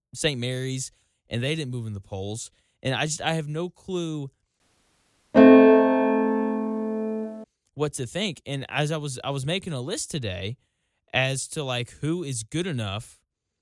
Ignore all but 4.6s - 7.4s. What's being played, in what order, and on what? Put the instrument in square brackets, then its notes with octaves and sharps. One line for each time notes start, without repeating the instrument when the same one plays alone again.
[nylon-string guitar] A3 C4 D#4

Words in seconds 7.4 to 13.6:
what to think. And as I was I was making a list today as to like who is good enough